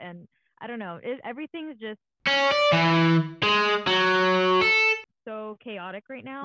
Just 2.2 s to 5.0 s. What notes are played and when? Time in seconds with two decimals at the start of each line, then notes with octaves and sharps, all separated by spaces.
2.27 C#4
2.51 D5
2.72 E3
3.43 G#3
3.87 F#3
4.61 A4